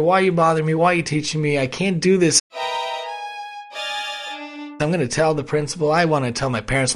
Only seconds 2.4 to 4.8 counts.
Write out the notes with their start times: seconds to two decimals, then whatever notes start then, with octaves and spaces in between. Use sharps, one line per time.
2.55 A#4 B4 D#5 E5 G5 A#5
3.05 G#5
3.73 D5 D#5 G#5 F6 A6
4.28 D4